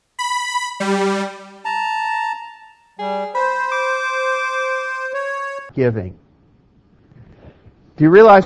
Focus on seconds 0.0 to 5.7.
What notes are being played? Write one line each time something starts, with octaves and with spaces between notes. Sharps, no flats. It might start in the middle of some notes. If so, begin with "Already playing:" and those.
B5
G3
A5 A#5
G3 G#4
C5 B5
D6
C#5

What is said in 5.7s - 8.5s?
giving. Do you realize